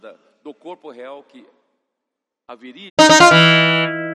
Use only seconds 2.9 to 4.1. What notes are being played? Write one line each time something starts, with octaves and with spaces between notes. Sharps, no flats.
D#4
D#4
F4
E3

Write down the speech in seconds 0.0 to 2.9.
da, do corpo real que haveria